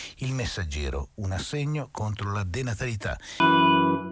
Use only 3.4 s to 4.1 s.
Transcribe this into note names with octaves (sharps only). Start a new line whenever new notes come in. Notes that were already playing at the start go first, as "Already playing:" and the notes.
Already playing: F#2 E3 B4